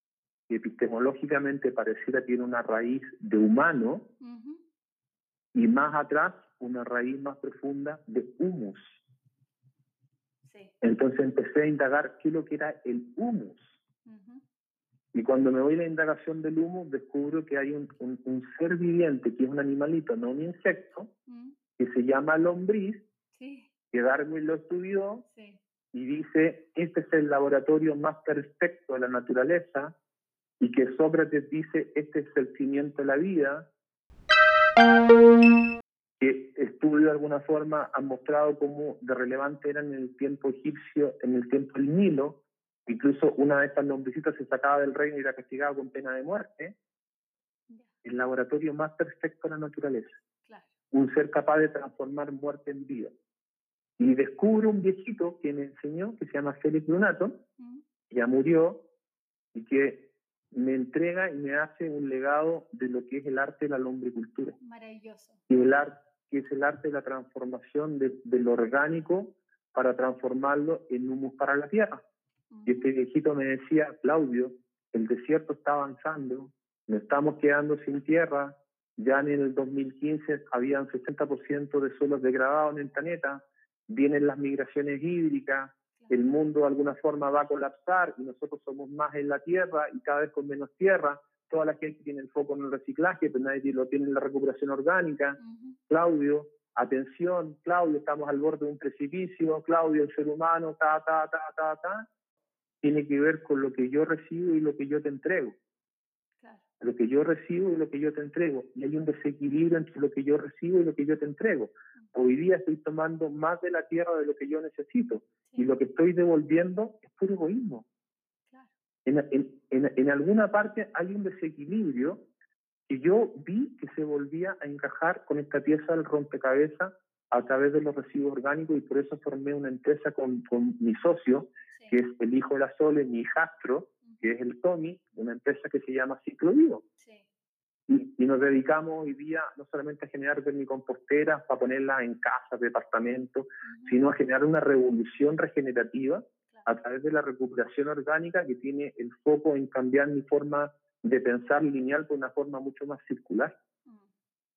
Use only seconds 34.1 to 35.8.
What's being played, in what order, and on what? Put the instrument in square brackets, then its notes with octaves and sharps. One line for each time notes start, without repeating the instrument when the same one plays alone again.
[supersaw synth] D#5 [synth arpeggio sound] E6 G6 B6
[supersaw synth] A#3 [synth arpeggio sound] F5 G5 G6
[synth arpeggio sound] A#4
E7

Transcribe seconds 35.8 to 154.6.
que estudios de alguna forma han mostrado cómo de relevante era en el tiempo egipcio, en el tiempo del Nilo, incluso una de estas lombricitas se sacaba del reino y era castigada con pena de muerte, el laboratorio más perfecto de la naturaleza, un ser capaz de transformar muerte en vida. Y descubro un viejito que me enseñó, que se llama Félix Brunato, ya murió, y que me entrega y me hace un legado de lo que es el arte de la lombricultura. Maravilloso. Y el arte que es el arte de la transformación de, lo orgánico para transformarlo en humus para la tierra. Y este viejito me decía, Claudio, el desierto está avanzando, nos estamos quedando sin tierra, ya en el 2015 habían 60% de suelos degradados en el planeta, vienen las migraciones hídricas, el mundo de alguna forma va a colapsar y nosotros somos más en la tierra y cada vez con menos tierra, toda la gente tiene el foco en el reciclaje, pero nadie lo tiene en la recuperación orgánica. Claudio, atención, Claudio, estamos al borde de un precipicio, Claudio, el ser humano, ta, ta, ta, ta, ta. tiene que ver con lo que yo recibo y lo que yo te entrego. Lo que yo recibo y lo que yo te entrego. Y hay un desequilibrio entre lo que yo recibo y lo que yo te entrego. Hoy día estoy tomando más de la tierra de lo que yo necesito. Y lo que estoy devolviendo es puro egoísmo. En, en, en, en, alguna parte hay un desequilibrio que yo vi que se volvía a encajar con esta pieza del rompecabezas a través de los residuos orgánicos y por eso formé una empresa con, con mi socio, que es el hijo de la Sole, mi hijastro, que es el Tommy, una empresa que se llama Ciclo Vivo. Y, y, nos dedicamos hoy día no solamente a generar vermicomposteras para ponerlas en casas, departamentos, sino a generar una revolución regenerativa a través de la recuperación orgánica que tiene el foco en cambiar mi forma de pensar lineal por una forma mucho más circular.